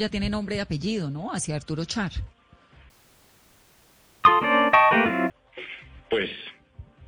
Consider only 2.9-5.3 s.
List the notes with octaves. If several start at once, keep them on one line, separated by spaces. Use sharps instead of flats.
F4 A4 C6 D#6
A#3 C#4 D4 C5 D5
D#5 G5 A5 C#6
A3 A#3 G4 A#4 B4
F#3 C4 E4 F4